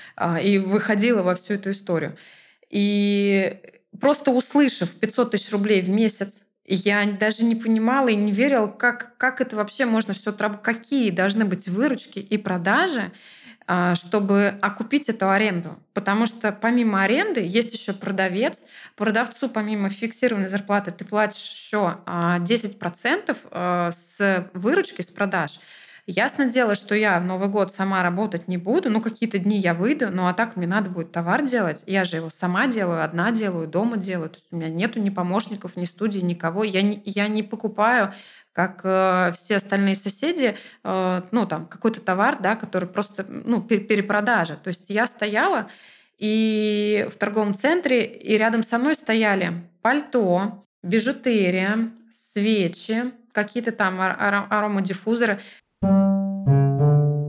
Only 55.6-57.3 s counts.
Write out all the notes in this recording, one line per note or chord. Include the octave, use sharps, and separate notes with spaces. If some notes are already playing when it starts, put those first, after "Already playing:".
G3
C#3
D3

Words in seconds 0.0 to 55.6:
а, и выходила во всю эту историю. И просто услышав 500 тысяч рублей в месяц я даже не понимала и не верила, как, как это вообще можно все какие должны быть выручки и продажи, а, чтобы окупить эту аренду. Потому что помимо аренды есть еще продавец. Продавцу помимо фиксированной зарплаты ты платишь еще 10% а, а, с выручки, с продаж. Ясно дело, что я в Новый год сама работать не буду, ну какие-то дни я выйду, ну а так мне надо будет товар делать. Я же его сама делаю, одна делаю, дома делаю. То есть у меня нету ни помощников, ни студии, никого. Я не, я не покупаю как э, все остальные соседи, э, ну, там, какой-то товар, да, который просто, ну, перепродажа. То есть я стояла и в торговом центре, и рядом со мной стояли пальто, бижутерия, свечи, какие-то там аромадиффузоры,